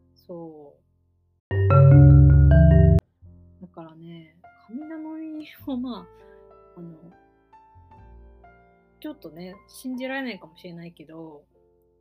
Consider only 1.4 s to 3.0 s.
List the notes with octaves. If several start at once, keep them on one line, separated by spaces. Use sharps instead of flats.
G2
C#3
D2
C#3
D2
E3
G2